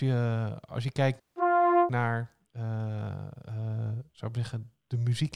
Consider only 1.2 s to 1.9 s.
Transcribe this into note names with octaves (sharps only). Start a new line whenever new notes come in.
F4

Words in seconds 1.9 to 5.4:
naar zou ik zeggen, de muziek